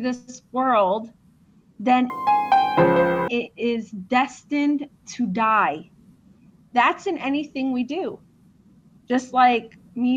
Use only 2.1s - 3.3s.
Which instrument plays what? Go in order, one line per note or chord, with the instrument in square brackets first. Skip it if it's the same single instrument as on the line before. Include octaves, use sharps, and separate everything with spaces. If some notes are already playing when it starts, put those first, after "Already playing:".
Already playing: [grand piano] C6
G#5
G5
C#2 C#3 F3 C5
C5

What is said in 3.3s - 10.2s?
it is destined to die. That's in anything we do. Just like me